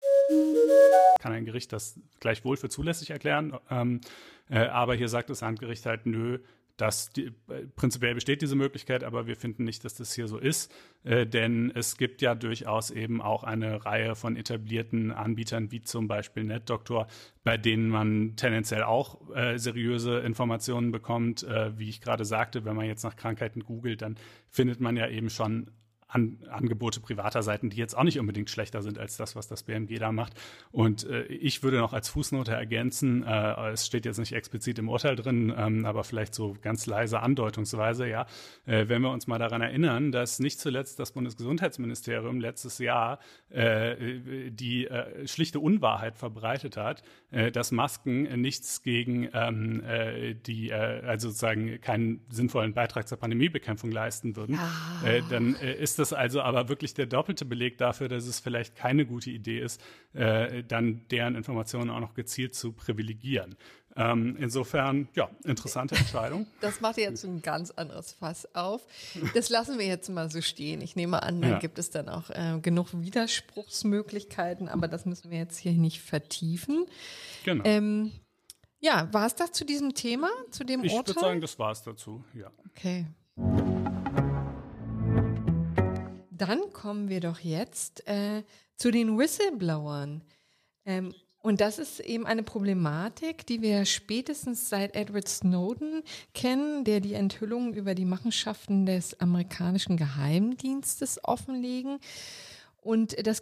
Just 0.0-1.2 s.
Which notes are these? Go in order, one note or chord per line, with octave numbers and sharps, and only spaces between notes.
C#5
D#4
A#4
C#5
F#5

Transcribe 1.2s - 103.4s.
kann ein Gericht das gleichwohl für zulässig erklären. Ähm, äh, aber hier sagt das Landgericht halt, nö, dass die, äh, prinzipiell besteht diese Möglichkeit, aber wir finden nicht, dass das hier so ist, äh, denn es gibt ja durchaus eben auch eine Reihe von etablierten Anbietern, wie zum Beispiel NetDoktor, bei denen man tendenziell auch äh, seriöse Informationen bekommt. Äh, wie ich gerade sagte, wenn man jetzt nach Krankheiten googelt, dann findet man ja eben schon an, Angebote privater Seiten, die jetzt auch nicht unbedingt schlechter sind als das, was das BMG da macht. Und äh, ich würde noch als Fußnote ergänzen, äh, es steht jetzt nicht explizit im Urteil drin, ähm, aber vielleicht so ganz leise andeutungsweise, ja, äh, wenn wir uns mal daran erinnern, dass nicht zuletzt das Bundesgesundheitsministerium letztes Jahr äh, die äh, schlichte Unwahrheit verbreitet hat, äh, dass Masken nichts gegen ähm, äh, die, äh, also sozusagen keinen sinnvollen Beitrag zur Pandemiebekämpfung leisten würden, ah. äh, dann äh, ist das das also aber wirklich der doppelte Beleg dafür, dass es vielleicht keine gute Idee ist, äh, dann deren Informationen auch noch gezielt zu privilegieren. Ähm, insofern, ja, interessante Entscheidung. Das macht jetzt ein ganz anderes Fass auf. Das lassen wir jetzt mal so stehen. Ich nehme an, da ja. gibt es dann auch äh, genug Widerspruchsmöglichkeiten, aber das müssen wir jetzt hier nicht vertiefen. Genau. Ähm, ja, war es das zu diesem Thema, zu dem ich Urteil? Ich würde sagen, das war es dazu, ja. Okay. Dann kommen wir doch jetzt äh, zu den Whistleblowern. Ähm, und das ist eben eine Problematik, die wir spätestens seit Edward Snowden kennen, der die Enthüllungen über die Machenschaften des amerikanischen Geheimdienstes offenlegen. Und das